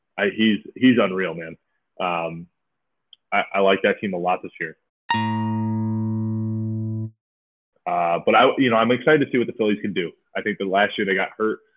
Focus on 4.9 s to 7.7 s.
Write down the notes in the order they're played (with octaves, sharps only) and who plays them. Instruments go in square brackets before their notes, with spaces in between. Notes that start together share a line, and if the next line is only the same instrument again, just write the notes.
[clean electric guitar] A2 A#5